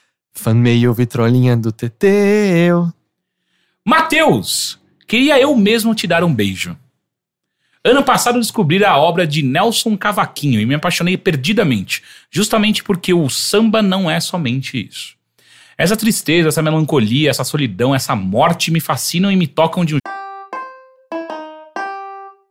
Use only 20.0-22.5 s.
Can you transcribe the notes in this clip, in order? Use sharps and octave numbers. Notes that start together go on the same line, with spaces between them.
G4
C5
E4
D#4
G4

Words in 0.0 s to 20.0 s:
Fanmail Vitrolinha do Teteu. Matheus, queria eu mesmo te dar um beijo. Ano passado descobri a obra de Nelson Cavaquinho e me apaixonei perdidamente, justamente porque o samba não é somente isso. Essa tristeza, essa melancolia, essa solidão, essa morte me fascinam e me tocam de um